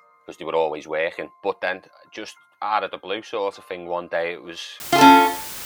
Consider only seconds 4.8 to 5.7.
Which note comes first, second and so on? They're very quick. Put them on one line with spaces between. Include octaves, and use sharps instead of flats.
F4 G#4 A4 C#4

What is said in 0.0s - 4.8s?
because they were always working. But then, just out of the blue sort of thing, one day it was,